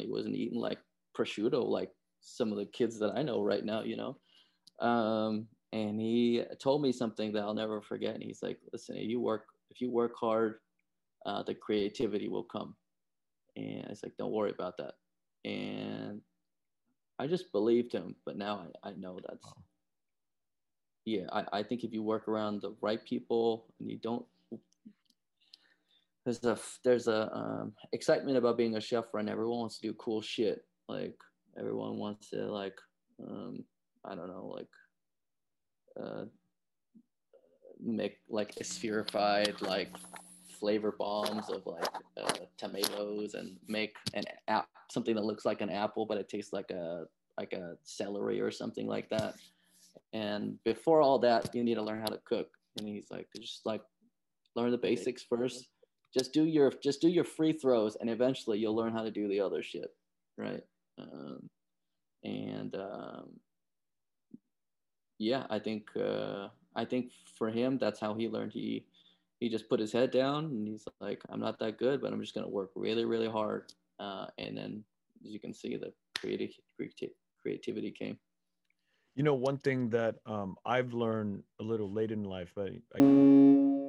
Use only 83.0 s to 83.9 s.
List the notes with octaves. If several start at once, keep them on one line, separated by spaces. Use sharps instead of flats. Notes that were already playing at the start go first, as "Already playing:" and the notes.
Already playing: C#3